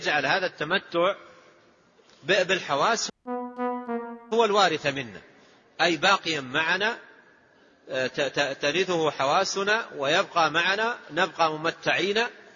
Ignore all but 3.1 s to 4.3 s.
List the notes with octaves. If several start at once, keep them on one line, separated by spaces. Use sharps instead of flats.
B3
B3
A#3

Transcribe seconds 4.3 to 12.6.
هو الوارث منا. أي باقيا معنا ترثه حواسنا ويبقى معنا نبقى ممتعين